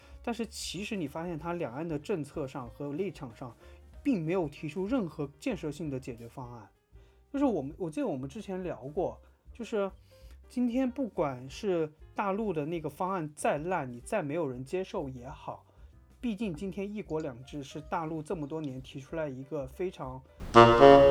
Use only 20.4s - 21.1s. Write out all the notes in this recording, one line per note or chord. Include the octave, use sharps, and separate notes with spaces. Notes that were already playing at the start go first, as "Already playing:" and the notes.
A#2
C#3